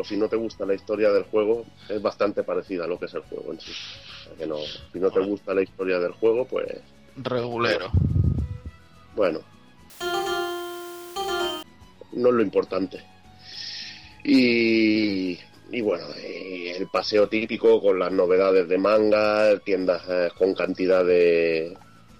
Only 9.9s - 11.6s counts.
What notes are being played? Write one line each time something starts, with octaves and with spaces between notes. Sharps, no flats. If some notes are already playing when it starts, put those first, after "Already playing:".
F4
G4
F4
G4
F4
D#4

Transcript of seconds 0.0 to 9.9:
Si no te gusta la historia del juego, es bastante parecida a lo que es el juego en sí. O sea que no, si no te gusta la historia del juego, pues Regulero. bueno,